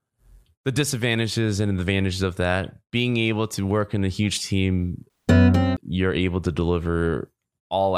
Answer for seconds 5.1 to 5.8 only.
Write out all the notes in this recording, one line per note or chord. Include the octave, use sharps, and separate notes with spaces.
F#2 B3
C4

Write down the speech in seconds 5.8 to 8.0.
you're able to deliver all